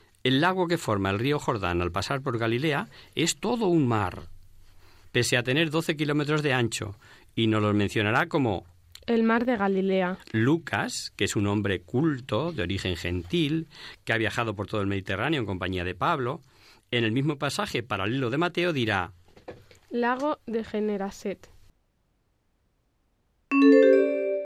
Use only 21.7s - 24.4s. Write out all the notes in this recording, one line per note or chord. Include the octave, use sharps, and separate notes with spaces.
C#4
A4
C5
G4
D5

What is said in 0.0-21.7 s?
el lago que forma el río Jordán al pasar por Galilea es todo un mar. Pese a tener 12 kilómetros de ancho, y nos lo mencionará como el mar de Galilea. Lucas, que es un hombre culto, de origen gentil, que ha viajado por todo el Mediterráneo en compañía de Pablo, en el mismo pasaje paralelo de Mateo dirá Lago de Generaset.